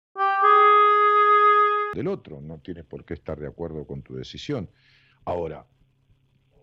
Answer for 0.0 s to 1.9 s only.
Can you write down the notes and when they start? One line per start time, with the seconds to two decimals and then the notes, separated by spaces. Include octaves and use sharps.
0.18 G4
0.43 G#4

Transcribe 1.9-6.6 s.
del otro, no tienes por qué estar de acuerdo con tu decisión. Ahora,